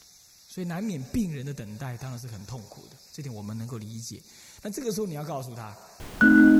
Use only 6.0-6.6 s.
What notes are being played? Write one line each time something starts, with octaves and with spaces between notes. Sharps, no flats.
A3 C4 D#4 F#6